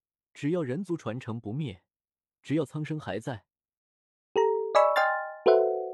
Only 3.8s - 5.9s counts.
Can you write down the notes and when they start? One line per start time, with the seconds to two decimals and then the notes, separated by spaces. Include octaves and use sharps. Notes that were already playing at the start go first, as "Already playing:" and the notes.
4.36 G4 A4 A#5
4.75 D5 D#5 G#5 B5 C#6 E6
4.96 D#5 G5 G#5 C6 F6 A6
5.46 F#4 A4 B4 C5 E5 F#5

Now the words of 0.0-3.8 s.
只要人族传承不灭，只要苍生还在，